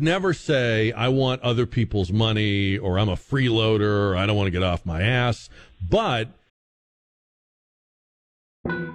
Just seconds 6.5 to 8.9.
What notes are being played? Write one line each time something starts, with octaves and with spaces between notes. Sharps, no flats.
E2 F3 B4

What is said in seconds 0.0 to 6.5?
never say, I want other people's money or I'm a freeloader or I don't want to get off my ass. But